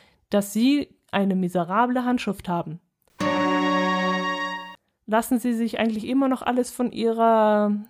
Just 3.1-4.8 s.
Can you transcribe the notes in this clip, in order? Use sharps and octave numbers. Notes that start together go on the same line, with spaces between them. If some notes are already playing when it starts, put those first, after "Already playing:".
F#3 D4 C#5 A#5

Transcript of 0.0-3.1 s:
dass Sie eine miserable Handschrift haben.